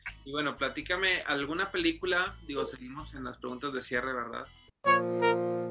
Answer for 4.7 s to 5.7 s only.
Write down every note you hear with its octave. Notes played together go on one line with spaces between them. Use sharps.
A#2 F3 C#5
A#4